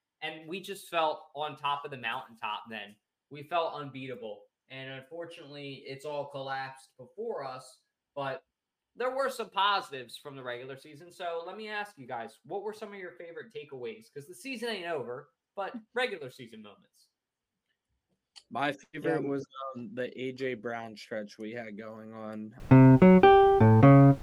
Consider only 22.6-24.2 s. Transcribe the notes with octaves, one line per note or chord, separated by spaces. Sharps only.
C3
F#3
G4
A2
C#3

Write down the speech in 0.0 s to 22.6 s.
and we just felt on top of the mountaintop then. We felt unbeatable. And unfortunately, it's all collapsed before us. But there were some positives from the regular season. So let me ask you guys, what were some of your favorite takeaways? Because the season ain't over, but regular season moments. My favorite Yeah. was um, the AJ Brown stretch we had going on.